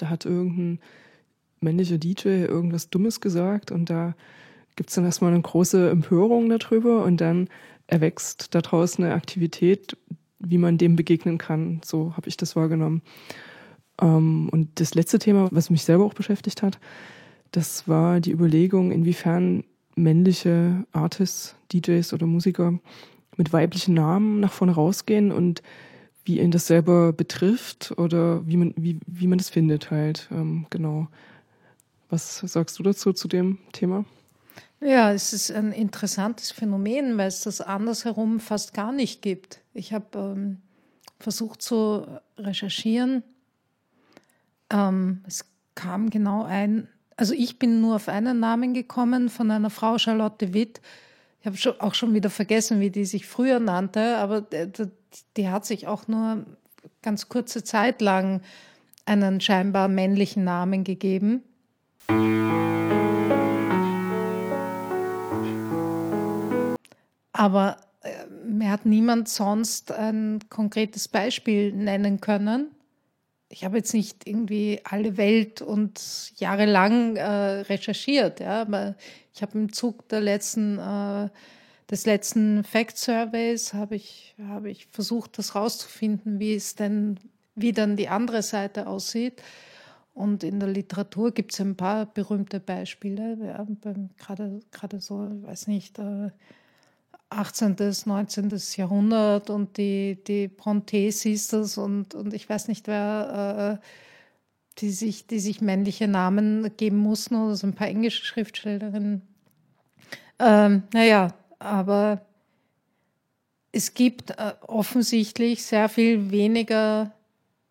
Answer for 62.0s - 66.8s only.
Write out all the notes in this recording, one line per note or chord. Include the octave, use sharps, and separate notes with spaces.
A2
E3
G#3
C#4
F#3
A3
C#4
F#4
A2
E3
G#3
B3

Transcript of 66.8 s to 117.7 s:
Aber äh, mir hat niemand sonst ein konkretes Beispiel nennen können. Ich habe jetzt nicht irgendwie alle Welt und jahrelang äh, recherchiert, ja, aber ich habe im Zug der letzten, äh, des letzten Fact Surveys habe ich, habe ich versucht, das rauszufinden, wie es denn, wie dann die andere Seite aussieht. Und in der Literatur gibt es ein paar berühmte Beispiele, ja, gerade, gerade so, weiß nicht, äh, 18., 19. Jahrhundert und die, die Bronte Sisters und, und ich weiß nicht wer, äh, die, sich, die sich männliche Namen geben mussten oder so ein paar englische Schriftstellerinnen. Ähm, naja, aber es gibt äh, offensichtlich sehr viel weniger